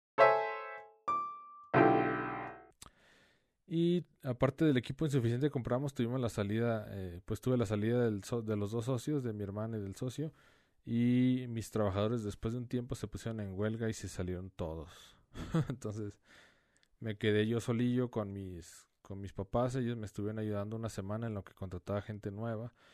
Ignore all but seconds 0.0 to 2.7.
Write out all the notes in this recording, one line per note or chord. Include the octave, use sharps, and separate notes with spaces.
A4 C5 C#5 E5 G#5
D6
B1 D3 E4 F4 G4 G5